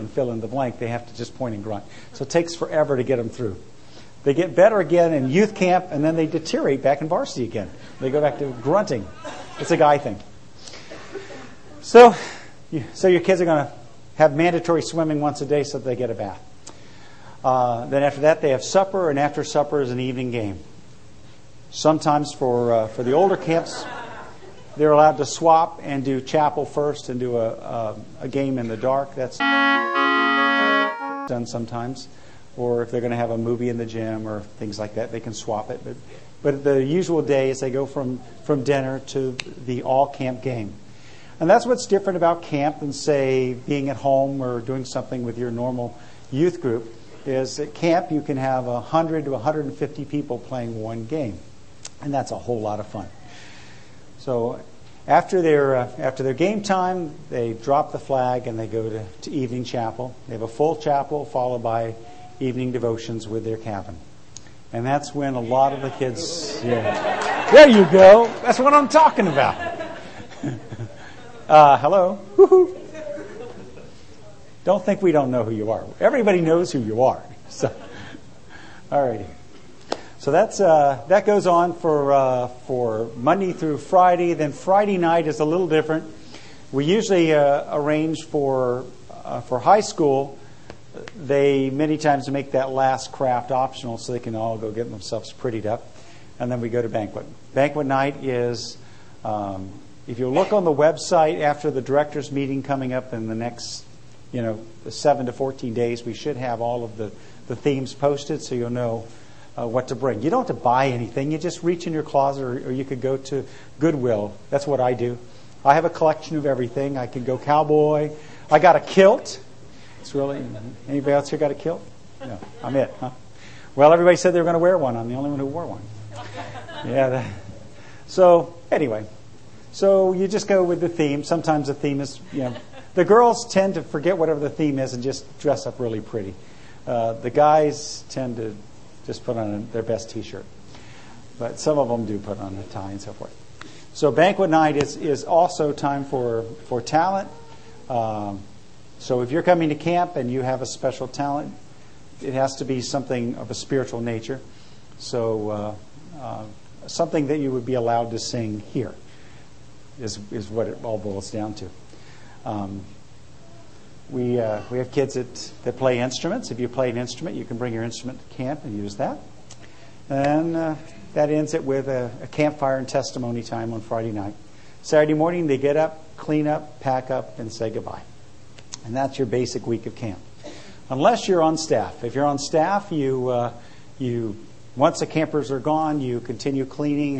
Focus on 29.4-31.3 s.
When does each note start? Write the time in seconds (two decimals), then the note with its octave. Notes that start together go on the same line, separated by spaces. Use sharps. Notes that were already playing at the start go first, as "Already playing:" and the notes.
Already playing: A#3 C#4
29.52 C#5
29.74 F4
29.94 C#4 G#4
30.16 A#3
30.37 C#5
30.58 G#3
30.79 A#4
31.00 C#4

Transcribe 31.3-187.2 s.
done sometimes. Or if they're going to have a movie in the gym or things like that, they can swap it. But, but the usual day is they go from, from dinner to the all camp game. And that's what's different about camp than, say, being at home or doing something with your normal youth group. Is at camp you can have 100 to 150 people playing one game, and that's a whole lot of fun. So after their uh, after their game time, they drop the flag and they go to, to evening chapel. They have a full chapel followed by evening devotions with their cabin. And that's when a lot of the kids. Yeah. There you go. That's what I'm talking about. Uh, hello? Don't think we don't know who you are. Everybody knows who you are. So, all righty. So that's uh, that goes on for uh, for Monday through Friday. Then Friday night is a little different. We usually uh, arrange for uh, for high school. They many times make that last craft optional, so they can all go get themselves prettied up, and then we go to banquet. Banquet night is um, if you look on the website after the directors meeting coming up in the next, you know, seven to 14 days, we should have all of the, the themes posted so you'll know uh, what to bring. You don't have to buy anything. You just reach in your closet or, or you could go to Goodwill. That's what I do. I have a collection of everything. I can go cowboy. I got a kilt. It's really, anybody else here got a kilt? No, I'm it, huh? Well, everybody said they were going to wear one. I'm the only one who wore one. Yeah. That, so, anyway, so you just go with the theme. Sometimes the theme is, you know, the girls tend to forget whatever the theme is and just dress up really pretty. Uh, the guys tend to just put on their best T-shirt, but some of them do put on a tie and so forth. So banquet night is, is also time for for talent. Um, So if you're coming to camp and you have a special talent, it has to be something of a spiritual nature. So uh, uh, something that you would be allowed to sing here is, is what it all boils down to. Um, we, uh, we have kids that, that play instruments. If you play an instrument, you can bring your instrument to camp and use that. And uh, that ends it with a, a campfire and testimony time on Friday night. Saturday morning, they get up, clean up, pack up, and say goodbye. And that's your basic week of camp. Unless you're on staff. If you're on staff, you, uh, you once the campers are gone, you continue cleaning,